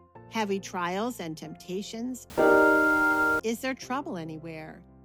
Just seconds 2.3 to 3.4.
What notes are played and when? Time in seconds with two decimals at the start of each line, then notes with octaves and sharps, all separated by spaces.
2.38 D#4 G4 A#4 D5 F5
3.14 F5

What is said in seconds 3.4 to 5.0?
Is there trouble anywhere?